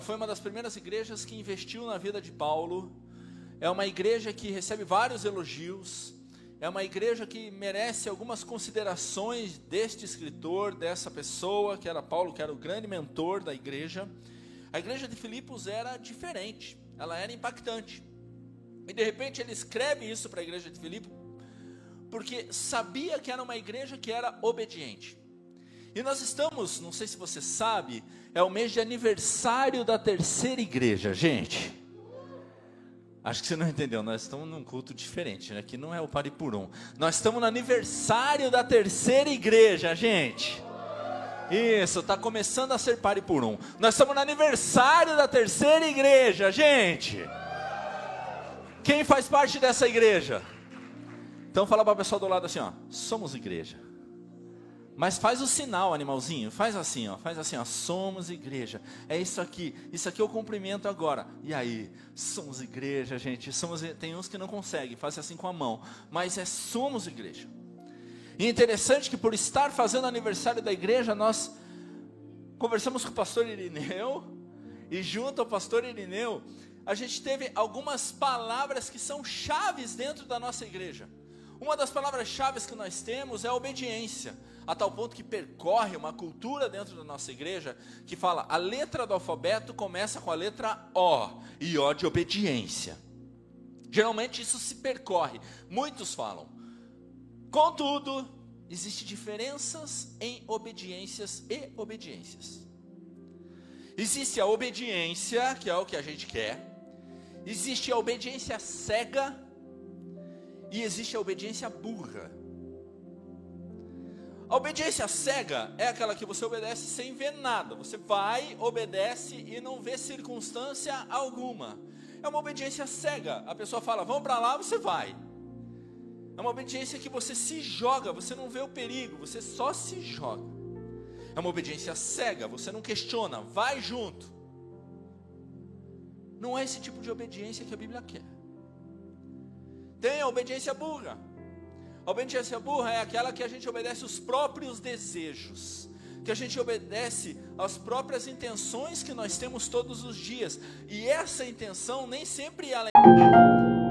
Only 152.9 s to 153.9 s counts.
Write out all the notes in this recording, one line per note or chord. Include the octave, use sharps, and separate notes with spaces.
G#5
C2 A#2 F3 G5
G5
F5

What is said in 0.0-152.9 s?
foi uma das primeiras igrejas que investiu na vida de Paulo. É uma igreja que recebe vários elogios. É uma igreja que merece algumas considerações deste escritor, dessa pessoa que era Paulo, que era o grande mentor da igreja. A igreja de Filipos era diferente, ela era impactante. E de repente ele escreve isso para a igreja de Filipos, porque sabia que era uma igreja que era obediente. E nós estamos, não sei se você sabe, é o mês de aniversário da terceira igreja, gente. Acho que você não entendeu, nós estamos num culto diferente, né? aqui não é o Paripurum. Nós estamos no aniversário da terceira igreja, gente. Isso, está começando a ser Paripurum. Nós estamos no aniversário da terceira igreja, gente. Quem faz parte dessa igreja? Então fala para o pessoal do lado assim, ó, somos igreja. Mas faz o sinal, animalzinho. Faz assim, ó. Faz assim, ó. Somos igreja. É isso aqui. Isso aqui eu cumprimento agora. E aí? Somos igreja, gente. Somos. Tem uns que não conseguem. Faz assim com a mão. Mas é somos igreja. E interessante que por estar fazendo aniversário da igreja, nós conversamos com o pastor Irineu. E junto ao pastor Irineu, a gente teve algumas palavras que são chaves dentro da nossa igreja. Uma das palavras-chave que nós temos é obediência a tal ponto que percorre uma cultura dentro da nossa igreja que fala a letra do alfabeto começa com a letra O e O de obediência. Geralmente isso se percorre, muitos falam. Contudo, existem diferenças em obediências e obediências. Existe a obediência, que é o que a gente quer. Existe a obediência cega e existe a obediência burra. A obediência cega é aquela que você obedece sem ver nada. Você vai, obedece e não vê circunstância alguma. É uma obediência cega. A pessoa fala, vamos para lá, você vai. É uma obediência que você se joga, você não vê o perigo, você só se joga. É uma obediência cega, você não questiona, vai junto. Não é esse tipo de obediência que a Bíblia quer. Tem a obediência burra. A obediência burra é aquela que a gente obedece os próprios desejos, que a gente obedece às próprias intenções que nós temos todos os dias. E essa intenção nem sempre ela